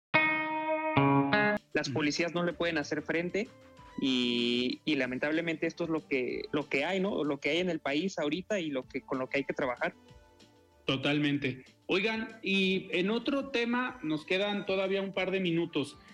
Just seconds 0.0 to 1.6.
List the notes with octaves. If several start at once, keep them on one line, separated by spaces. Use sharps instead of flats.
D#4
C#3
G#3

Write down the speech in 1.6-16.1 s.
Las policías no le pueden hacer frente y, y, lamentablemente esto es lo que, lo que hay, ¿no? Lo que hay en el país ahorita y lo que, con lo que hay que trabajar. Totalmente. Oigan, y en otro tema nos quedan todavía un par de minutos,